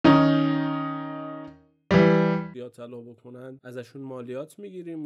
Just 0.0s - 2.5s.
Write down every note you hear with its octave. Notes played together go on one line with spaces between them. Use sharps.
D#3 C#4 D#4
E3 G3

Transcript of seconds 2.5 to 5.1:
یا طلا بکنن ازشون مالیات می‌گیریم